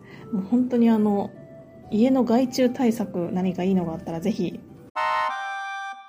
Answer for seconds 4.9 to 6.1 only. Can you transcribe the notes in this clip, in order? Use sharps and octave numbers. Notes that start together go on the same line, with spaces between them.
D#5 F#5 A5 A#5 C6 E6
G5 D6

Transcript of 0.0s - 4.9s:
もう本当にあの、家の害虫対策何かいいのがあったらぜひ